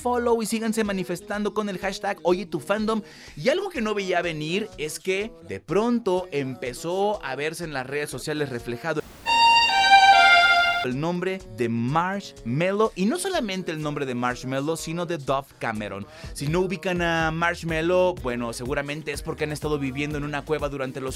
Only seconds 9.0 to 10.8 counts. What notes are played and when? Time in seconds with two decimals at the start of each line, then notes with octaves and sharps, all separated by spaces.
9.27 A#5
9.71 G5
10.15 F5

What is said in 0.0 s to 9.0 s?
follow y síganse manifestando con el hashtag Oye tu fandom. Y algo que no veía venir es que de pronto empezó a verse en las redes sociales reflejado